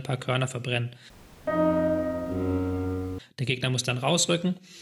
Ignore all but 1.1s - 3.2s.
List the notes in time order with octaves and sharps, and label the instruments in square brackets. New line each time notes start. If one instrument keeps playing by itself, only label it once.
[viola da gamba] F2 [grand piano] D#4
[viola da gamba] F#2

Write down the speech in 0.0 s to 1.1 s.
paar Körner verbrennen.